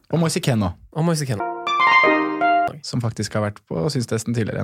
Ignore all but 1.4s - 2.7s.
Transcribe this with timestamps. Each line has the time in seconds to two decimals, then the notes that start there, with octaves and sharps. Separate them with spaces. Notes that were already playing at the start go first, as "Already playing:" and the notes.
Already playing: F4 A#4
1.67 D6
1.80 C6
1.87 A#5
1.92 C6
2.04 D#4 G4 A#4 D#5
2.41 F5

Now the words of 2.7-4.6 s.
som faktisk har vært på synstesten tidligere.